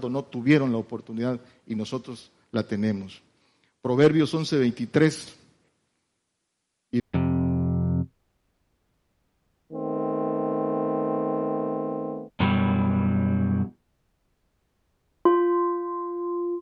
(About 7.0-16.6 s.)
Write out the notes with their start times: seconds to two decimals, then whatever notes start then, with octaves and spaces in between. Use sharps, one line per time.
7.14 F2 C3
9.73 D#3 A3 B3 C4
12.40 F#2 B2 E3 F#3 G3
15.25 F4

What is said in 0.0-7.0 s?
o no tuvieron la oportunidad y nosotros la tenemos. Proverbios 11, 23 y